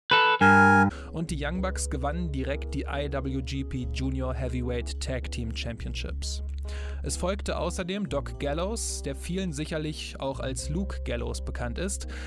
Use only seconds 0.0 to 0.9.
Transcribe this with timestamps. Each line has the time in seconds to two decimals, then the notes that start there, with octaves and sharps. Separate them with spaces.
0.11 A4 B4
0.41 G2 A#4 G#5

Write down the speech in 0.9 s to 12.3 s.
und die Young Bucks gewannen direkt die IWGP Junior Heavyweight Tag Team Championships. Es folgte außerdem Doc Gallows, der vielen sicherlich auch als Luke Gallows bekannt ist,